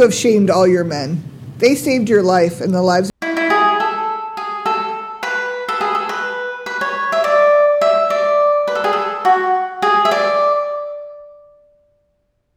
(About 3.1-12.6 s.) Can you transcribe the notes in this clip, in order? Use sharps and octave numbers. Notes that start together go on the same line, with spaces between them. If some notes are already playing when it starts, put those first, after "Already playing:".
E4
E4
G#4
A4
G#4
A4
B4
A4
G#4
A4
B4
B4
C#5
E5
D5
E5
D5
B4
A4
G#4
A4
F#4
G#4
E5
D5